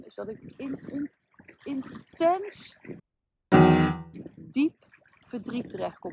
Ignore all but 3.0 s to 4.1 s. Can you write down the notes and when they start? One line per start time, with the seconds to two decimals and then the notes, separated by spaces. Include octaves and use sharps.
3.52 E2 D#3 F#3